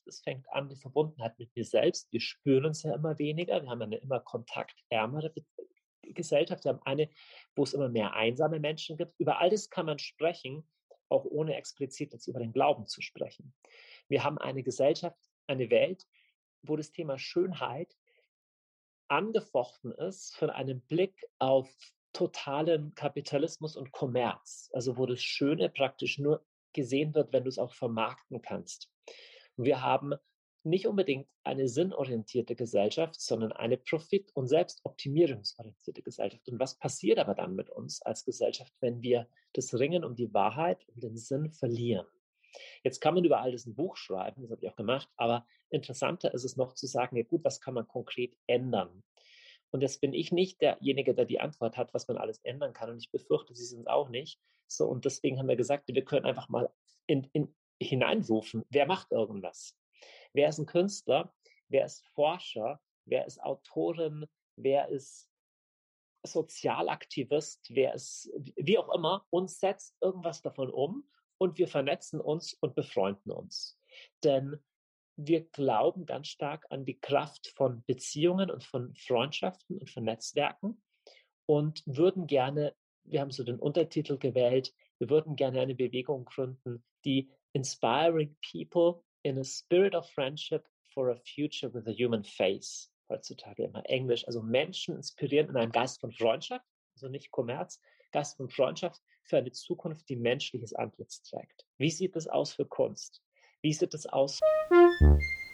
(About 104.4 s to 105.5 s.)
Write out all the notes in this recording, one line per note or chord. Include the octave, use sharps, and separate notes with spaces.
D#5
F4
A6
D2
C7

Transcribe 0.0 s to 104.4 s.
Das fängt an, die Verbundenheit mit mir selbst. Wir spüren uns ja immer weniger. Wir haben eine immer kontaktärmere Gesellschaft. Wir haben eine, wo es immer mehr einsame Menschen gibt. Über all das kann man sprechen, auch ohne explizit jetzt über den Glauben zu sprechen. Wir haben eine Gesellschaft, eine Welt, wo das Thema Schönheit angefochten ist von einem Blick auf totalen Kapitalismus und Kommerz, also wo das Schöne praktisch nur gesehen wird, wenn du es auch vermarkten kannst. Wir haben nicht unbedingt eine sinnorientierte Gesellschaft, sondern eine profit- und selbstoptimierungsorientierte Gesellschaft. Und was passiert aber dann mit uns als Gesellschaft, wenn wir das Ringen um die Wahrheit und den Sinn verlieren? Jetzt kann man über all das ein Buch schreiben, das habe ich auch gemacht, aber interessanter ist es noch zu sagen, ja gut, was kann man konkret ändern? Und jetzt bin ich nicht derjenige, der die Antwort hat, was man alles ändern kann. Und ich befürchte, Sie sind es auch nicht. So, und deswegen haben wir gesagt, wir können einfach mal in, in, hineinrufen, wer macht irgendwas? Wer ist ein Künstler? Wer ist Forscher? Wer ist Autorin? Wer ist Sozialaktivist? Wer ist, wie auch immer, uns setzt irgendwas davon um und wir vernetzen uns und befreunden uns. Denn wir glauben ganz stark an die Kraft von Beziehungen und von Freundschaften und von Netzwerken und würden gerne, wir haben so den Untertitel gewählt, wir würden gerne eine Bewegung gründen, die Inspiring People in a Spirit of Friendship for a Future with a Human Face. Heutzutage immer Englisch. Also Menschen inspirieren in einem Geist von Freundschaft, also nicht Kommerz, Geist von Freundschaft für eine Zukunft, die menschliches Antlitz trägt. Wie sieht es aus für Kunst? Wie sieht es aus